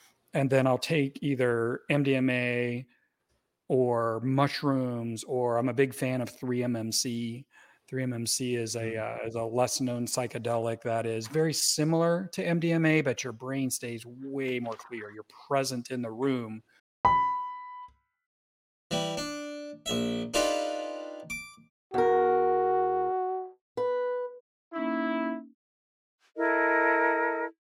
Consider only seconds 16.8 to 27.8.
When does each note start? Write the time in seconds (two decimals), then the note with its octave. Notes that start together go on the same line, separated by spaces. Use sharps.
17.05 B5
18.91 E3 G3
19.17 D4
19.86 A#1 E5
20.34 D4 D#4 F4 G4 A4 B4
21.30 D6
21.94 E2 F#4 A#4
23.77 B4
24.74 A#3 C#4 D#4 E4
26.37 E4 A4 A#4 D#5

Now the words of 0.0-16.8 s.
and then I'll take either MDMA or mushrooms, or I'm a big fan of 3MMC. 3MMC is a mm. uh, is a less known psychedelic that is very similar to MDMA, but your brain stays way more clear. You're present in the room